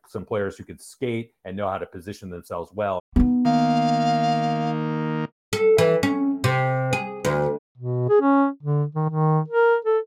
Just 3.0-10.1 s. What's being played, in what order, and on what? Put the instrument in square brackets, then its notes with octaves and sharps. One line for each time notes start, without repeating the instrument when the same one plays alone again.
[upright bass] B3 D#4
[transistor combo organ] D#3 A#3 [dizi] F5
[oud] A4
E3
C#4
C3
G#4
D2
[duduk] B2
G#4
C#4
D3
D#3
D#3
A#4
A4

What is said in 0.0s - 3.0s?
some players who can skate and know how to position themselves well.